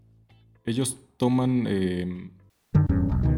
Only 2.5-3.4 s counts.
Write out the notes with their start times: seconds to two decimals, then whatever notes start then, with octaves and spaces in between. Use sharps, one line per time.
2.75 F#2 D3 D#3
2.89 D1 E2 G2 C#4
3.09 E1 B1
3.23 C#2 B2 D#3